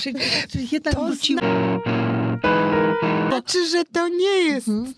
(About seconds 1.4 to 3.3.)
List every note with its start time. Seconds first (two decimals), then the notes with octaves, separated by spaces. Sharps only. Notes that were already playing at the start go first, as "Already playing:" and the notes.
Already playing: A#2 F#3 A#3 C#4 E4 A#4
1.86 A#2 F#3 A#3 C#4 E4
2.44 E3 G#3 D#4 B4
2.72 A#4
3.02 E3 G#3 D#4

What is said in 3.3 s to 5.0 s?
znaczy, że to nie jest mm -hmm.